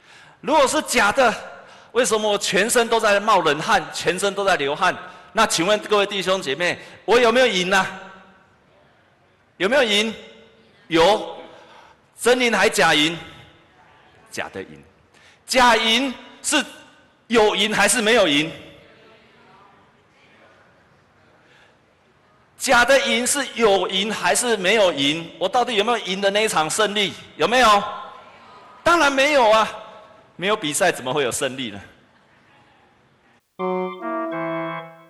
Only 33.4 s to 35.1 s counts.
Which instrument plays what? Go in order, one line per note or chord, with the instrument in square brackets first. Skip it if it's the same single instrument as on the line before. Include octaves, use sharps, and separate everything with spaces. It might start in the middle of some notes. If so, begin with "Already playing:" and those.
[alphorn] F#3 [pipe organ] C6 D6
[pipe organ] A#3 [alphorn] E4
[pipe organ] E3 C5 C#6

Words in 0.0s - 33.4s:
如果是假的，为什么我全身都在冒冷汗，全身都在流汗？那请问各位弟兄姐妹，我有没有赢呢？有没有赢？有，真赢还假赢？假的赢。假赢是有赢还是没有赢？假的赢是有赢还是没有赢？我到底有没有赢的那一场胜利？有没有？当然没有啊！没有比赛怎么会有胜利呢？